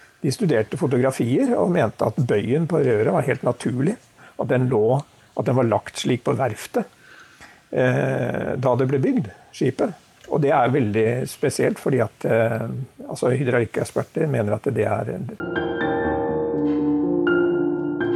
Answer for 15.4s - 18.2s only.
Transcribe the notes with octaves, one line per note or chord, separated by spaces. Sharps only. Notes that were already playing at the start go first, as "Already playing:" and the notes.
Already playing: D#2 F3 F6
D#2 G6
D#2 A6
D#2
D#2
D3
D3
F3
F3 F6
D3
D3
A#2 G6